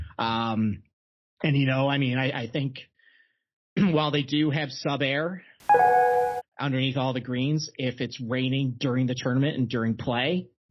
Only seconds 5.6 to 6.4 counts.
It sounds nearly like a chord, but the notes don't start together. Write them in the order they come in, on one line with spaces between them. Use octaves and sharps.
G#5 B4 F#5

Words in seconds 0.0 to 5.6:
um, and you know, I mean, I, I think while they do have sub air